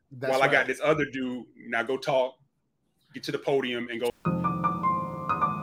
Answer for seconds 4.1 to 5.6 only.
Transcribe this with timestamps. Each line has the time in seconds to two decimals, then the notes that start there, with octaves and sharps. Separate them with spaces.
4.25 F2 C3 D#3 D#6
4.44 D6
4.64 D6
4.83 C6
5.29 D#6
5.41 D6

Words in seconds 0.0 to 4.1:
while right. I got this other dude. Now go talk, get to the podium, and go.